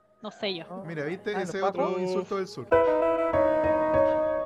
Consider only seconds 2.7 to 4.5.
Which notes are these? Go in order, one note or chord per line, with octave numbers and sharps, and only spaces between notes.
E4 B4
D#4
E4
E4
D#4 C#5
D#5
C#5